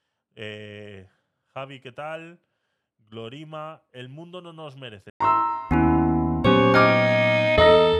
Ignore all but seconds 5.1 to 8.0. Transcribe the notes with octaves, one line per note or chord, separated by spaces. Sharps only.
A#5 C6 E6
D#2 B3 C#4 E4
A#2 F#3 B3 C#4 G4 C5 C#5
D#4 G5 D6 F6 G#6
E2 A4 D#5 A#5 A#6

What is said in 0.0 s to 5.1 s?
Eh, Javi, ¿qué tal? Glorima, el mundo no nos merece.